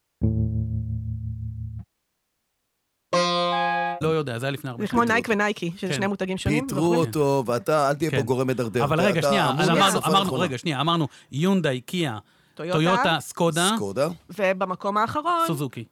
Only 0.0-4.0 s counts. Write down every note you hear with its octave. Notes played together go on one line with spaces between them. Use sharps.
D#2 A2
F3 C5
G#5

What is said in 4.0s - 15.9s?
לא יודע, זה היה לפני הרבה זה כמו שנים. נייק ונייקי, שזה כן. שני מותגים שונים. פיטרו. אותו, ואתה, אל תהיה פה כן. גורם מדרדר. אבל רגע, שנייה, אמרנו. רגע, שנייה, אמרנו יונדאי, קיה, טויוטה. טויוטה, סקודה, סקודה, ובמקום האחרון, סוזוקי.